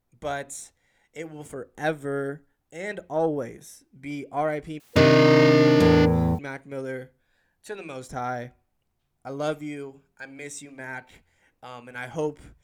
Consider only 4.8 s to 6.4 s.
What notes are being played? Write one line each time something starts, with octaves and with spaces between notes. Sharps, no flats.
C3 D#3 D4 A#4 D#5
E2 A2